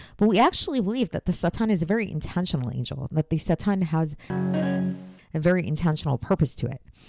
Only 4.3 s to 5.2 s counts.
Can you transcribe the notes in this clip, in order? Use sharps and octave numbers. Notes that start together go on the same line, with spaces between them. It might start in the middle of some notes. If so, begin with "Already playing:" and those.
Already playing: F#2 C#3 F#3
D#4
C#4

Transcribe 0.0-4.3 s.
but we actually believe that the Satan is a very intentional angel, that the Satan has